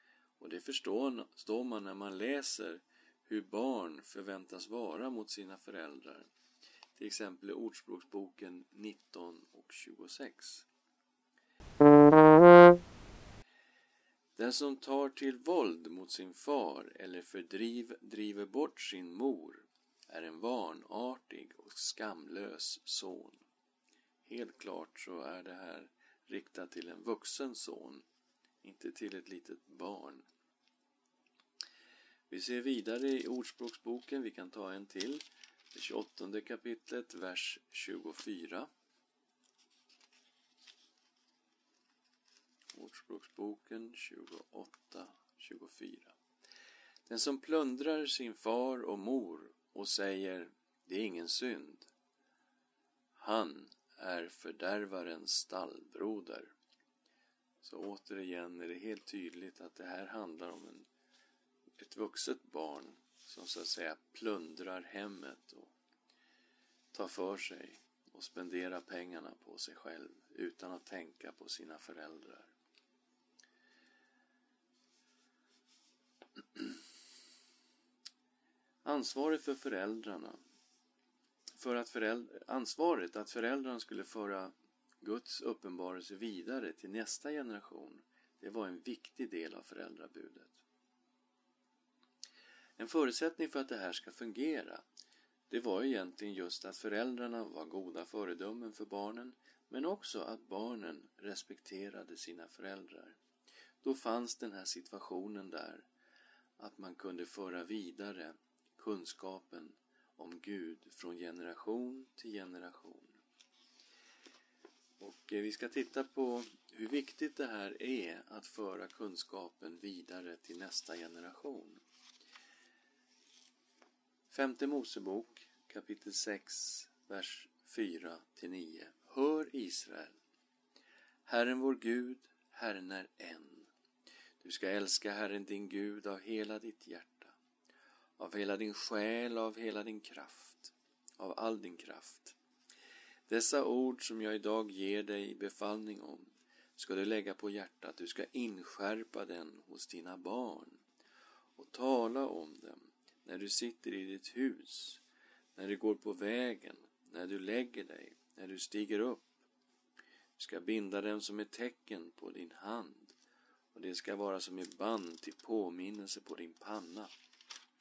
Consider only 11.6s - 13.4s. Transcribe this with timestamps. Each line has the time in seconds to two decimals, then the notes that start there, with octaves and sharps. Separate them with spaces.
11.80 D3
12.11 D#3
12.40 F3